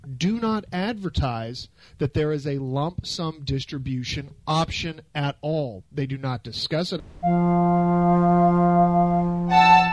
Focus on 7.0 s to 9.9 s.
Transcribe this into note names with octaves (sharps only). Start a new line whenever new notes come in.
F3 F5
F#5 A5 E6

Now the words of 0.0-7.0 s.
do not advertise that there is a lump sum distribution option at all. They do not discuss it.